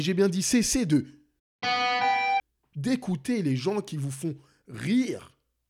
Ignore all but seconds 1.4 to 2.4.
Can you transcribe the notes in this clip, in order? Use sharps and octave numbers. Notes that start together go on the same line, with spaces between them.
B3
G5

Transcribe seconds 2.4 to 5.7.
d'écouter les gens qui vous font rire.